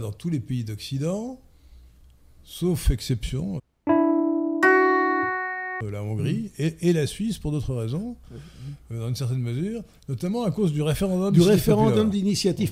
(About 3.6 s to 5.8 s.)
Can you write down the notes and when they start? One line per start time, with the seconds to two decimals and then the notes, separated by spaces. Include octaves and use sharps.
3.87 D4 E4
4.63 F#4